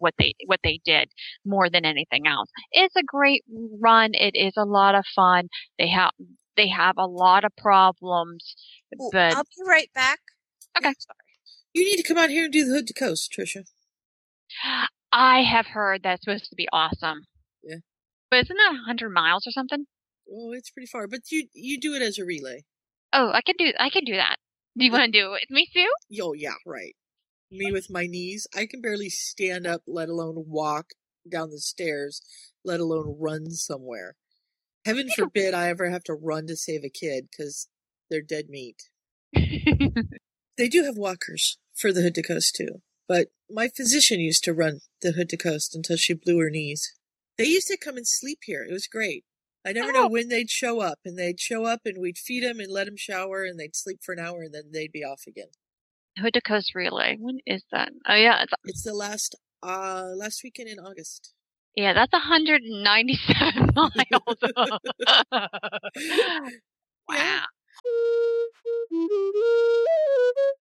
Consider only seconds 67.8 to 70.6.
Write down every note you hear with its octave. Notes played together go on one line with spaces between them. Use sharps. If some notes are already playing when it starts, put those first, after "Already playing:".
B4
A#4
A#4
E4
G#4
G4
G#4
A#4
E5
D#5
C#5
B4
C#5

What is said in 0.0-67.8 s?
what they what they did more than anything else. It's a great run. It is a lot of fun. They have they have a lot of problems, Ooh, but I'll be right back. Okay. Sorry. You need to come out here and do the hood to coast, Trisha. I have heard that's supposed to be awesome. Yeah. But isn't that 100 miles or something? Oh, it's pretty far, but you you do it as a relay. Oh, I can do I can do that. Do you want to do it with me, Sue? Oh yeah, right. Me with my knees, I can barely stand up, let alone walk down the stairs, let alone run somewhere. Heaven forbid I ever have to run to save a kid because they're dead meat. They do have walkers for the Hood to Coast too, but my physician used to run the Hood to Coast until she blew her knees. They used to come and sleep here. It was great. I never know Oh. when they'd show up, and they'd show up, and we'd feed them and let them shower, and they'd sleep for an hour, and then they'd be off again. Hood Coast Relay. When is that? Oh yeah, it's It's the last uh last weekend in August. Yeah, that's 197 miles. wow.